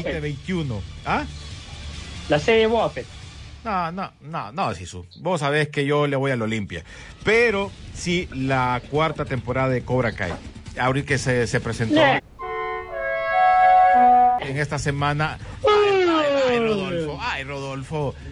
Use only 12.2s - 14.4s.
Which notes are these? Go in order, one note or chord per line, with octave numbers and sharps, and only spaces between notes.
F#4 A4 C6
C#5 E5
F#5
B3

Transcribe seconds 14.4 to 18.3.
en esta semana. Ay, ay, ay, Rodolfo, ay, Rodolfo,